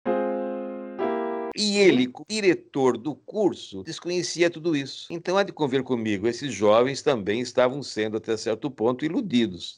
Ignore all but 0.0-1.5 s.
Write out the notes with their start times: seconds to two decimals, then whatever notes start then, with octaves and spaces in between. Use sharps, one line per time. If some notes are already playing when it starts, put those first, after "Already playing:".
0.05 G#3 C4 F4 G#4 C5
0.99 A#3 E4 G4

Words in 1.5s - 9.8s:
E ele, diretor do curso, desconhecia tudo isso. Então há de convir comigo, esses jovens também estavam sendo, até certo ponto, iludidos.